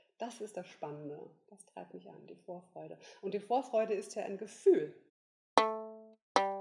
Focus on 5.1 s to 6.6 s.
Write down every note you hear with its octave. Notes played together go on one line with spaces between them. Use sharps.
A3
G3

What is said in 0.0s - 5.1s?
das ist das Spannende. Das treibt mich an, die Vorfreude. Und die Vorfreude ist ja ein Gefühl.